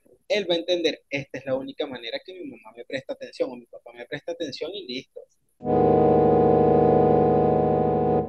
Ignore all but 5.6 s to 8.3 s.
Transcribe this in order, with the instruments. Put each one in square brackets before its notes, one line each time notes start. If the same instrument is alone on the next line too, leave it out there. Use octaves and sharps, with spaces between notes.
[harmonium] D#2 A2 D#3 G#3 B3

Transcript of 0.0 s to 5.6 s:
él va a entender, esta es la única manera que mi mamá me presta atención o mi papá me presta atención y listo.